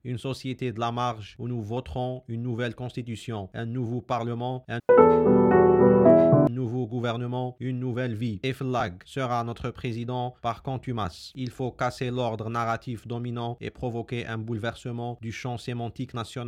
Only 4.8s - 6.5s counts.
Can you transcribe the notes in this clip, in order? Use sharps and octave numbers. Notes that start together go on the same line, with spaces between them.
B4
E2 A4
B2 G3 B3
E2 F#4
B2 G3 B3
E2 E4
D3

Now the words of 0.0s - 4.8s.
Une société de la marge où nous voterons une nouvelle constitution, un nouveau parlement, un